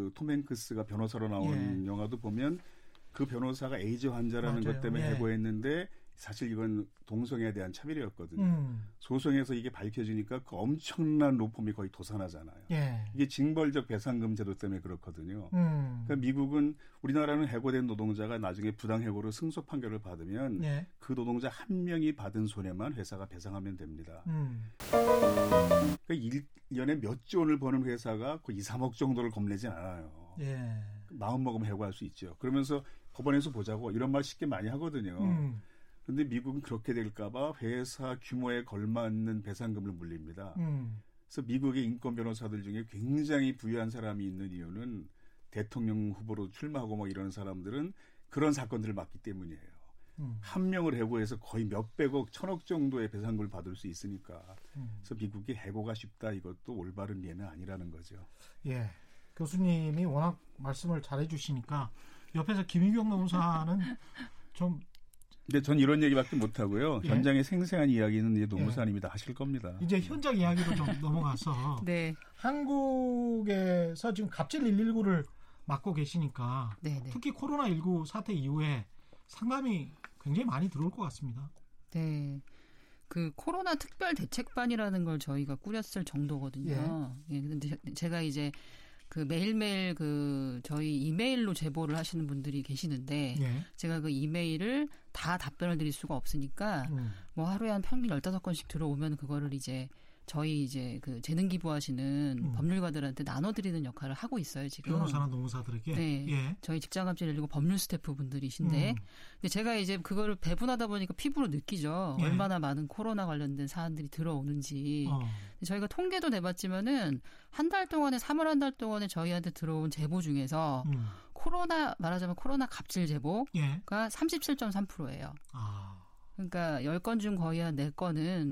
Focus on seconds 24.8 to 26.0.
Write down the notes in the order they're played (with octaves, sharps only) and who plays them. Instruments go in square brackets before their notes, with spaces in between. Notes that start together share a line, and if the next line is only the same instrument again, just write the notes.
[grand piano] A#3 D5 F5
B4 D#5
G#2 D5
D5
F2 B4 D#5
D5
D3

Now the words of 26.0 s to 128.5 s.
그러니까 1년에 몇조 원을 버는 회사가 그 2, 3억 정도를 겁내진 않아요. 예. 마음 먹으면 해고할 수 있죠. 그러면서 법원에서 보자고 이런 말 쉽게 많이 하거든요. 음. 그런데 미국은 그렇게 될까봐 회사 규모에 걸맞는 배상금을 물립니다. 음. 그래서 미국의 인권 변호사들 중에 굉장히 부유한 사람이 있는 이유는 대통령 후보로 출마하고 뭐 이런 사람들은 그런 사건들을 맡기 때문이에요. 음. 한 명을 해고해서 거의 몇백억, 천억 정도의 배상금을 받을 수 있으니까. 음. 그래서 미국이 해고가 쉽다 이것도 올바른 예는 아니라는 거죠. 예. 교수님이 워낙 말씀을 잘해 주시니까 옆에서 김희경 노무사는 좀 근데 전 이런 얘기밖에 못 하고요. 예. 현장의 생생한 이야기는 이제 노무사님이 예. 다 하실 겁니다. 이제 현장 이야기로 좀 넘어가서 네. 한국에서 지금 갑질 119를 맡고 계시니까 네네. 네. 특히 코로나 19 사태 이후에 상담이 굉장히 많이 들어올 것 같습니다. 네. 그 코로나 특별 대책반이라는 걸 저희가 꾸렸을 정도거든요. 예. 예 근데 제가 이제 그 매일매일 그 저희 이메일로 제보를 하시는 분들이 계시는데 예. 제가 그 이메일을 다 답변을 드릴 수가 없으니까 음. 뭐 하루에 한 평균 15건씩 들어오면 그거를 이제 저희 이제 그 재능 기부하시는 음. 법률가들한테 나눠드리는 역할을 하고 있어요 지금. 변호사나 노무사들에게. 네. 예. 저희 직장갑질 열리고 법률 스태프분들이신데, 음. 근데 제가 이제 그거를 배분하다 보니까 피부로 느끼죠. 예. 얼마나 많은 코로나 관련된 사안들이 들어오는지. 어. 저희가 통계도 내봤지만은 한달 동안에 3월 한달 동안에 저희한테 들어온 제보 중에서 음. 코로나 말하자면 코로나 갑질 제보가 예. 37.3%예요. 아. 그러니까 10건 중 거의 한 4건은